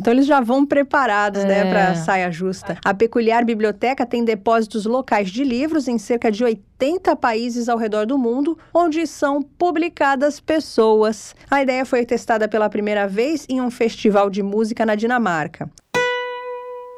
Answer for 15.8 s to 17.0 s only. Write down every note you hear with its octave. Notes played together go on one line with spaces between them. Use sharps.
B4